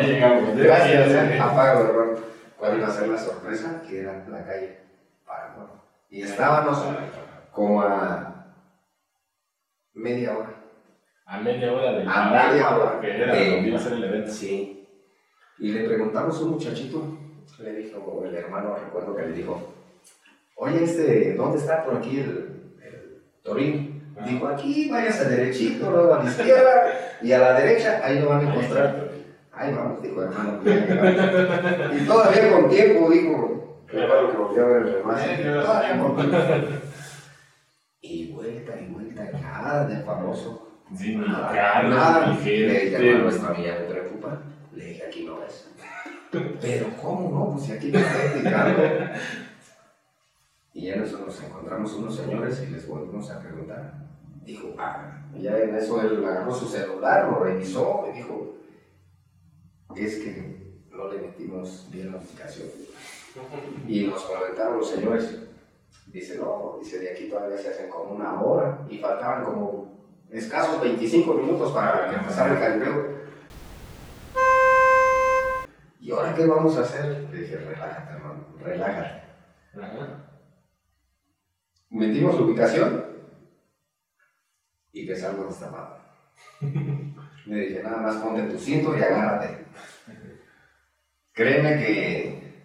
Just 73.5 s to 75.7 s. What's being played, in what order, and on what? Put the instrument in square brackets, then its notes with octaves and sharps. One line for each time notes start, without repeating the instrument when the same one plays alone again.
[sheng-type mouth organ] C5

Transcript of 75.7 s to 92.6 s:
¿Y ahora qué vamos a hacer? Le dije, relájate, hermano, relájate. Ajá. Metimos ubicación y que salgo destapado. Le dije, nada más ponte tu cinto y agárrate. Créeme que